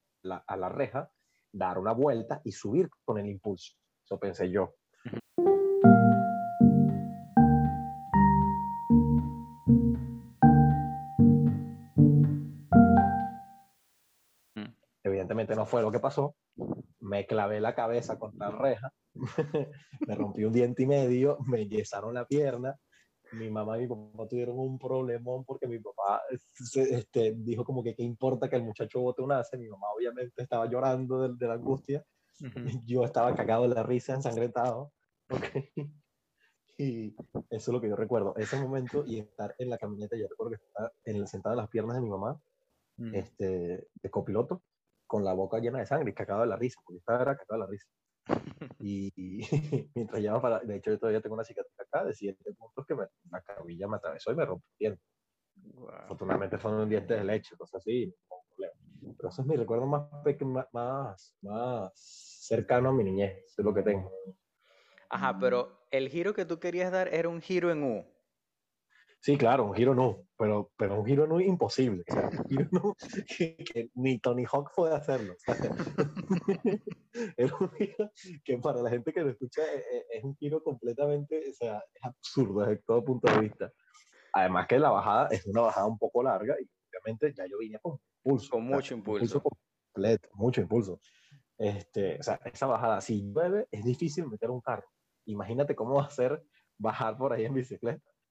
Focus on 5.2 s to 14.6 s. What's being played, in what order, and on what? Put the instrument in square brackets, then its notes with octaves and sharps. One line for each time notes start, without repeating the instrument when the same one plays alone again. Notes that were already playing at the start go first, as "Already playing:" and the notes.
[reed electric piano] F4
G4
A#2 G3 A#3 F5
G2 D3 G3 A#3
D2 D3 A#3 G5
D2 D3 G3 A#5
D2 D3 A#3
D2 C3 A#3
D2 D3 A#3 G5
G2 D3 A#3
G2 D3 A#3
F2 C3 G3 A#3 F5
G5